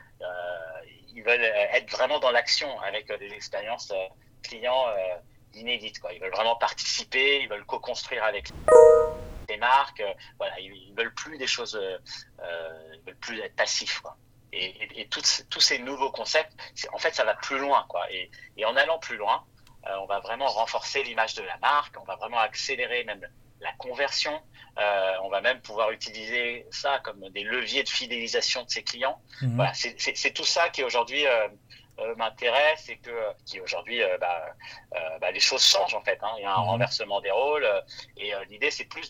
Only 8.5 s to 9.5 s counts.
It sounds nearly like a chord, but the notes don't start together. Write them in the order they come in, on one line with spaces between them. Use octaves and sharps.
D#5 B4 A#4